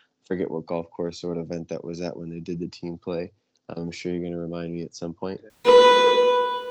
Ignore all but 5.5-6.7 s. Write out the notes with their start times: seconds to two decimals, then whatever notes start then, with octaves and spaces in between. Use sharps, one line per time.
5.65 B4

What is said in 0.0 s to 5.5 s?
forget what golf course or event that was at when they did the team play I'm sure you're going to remind me at some point.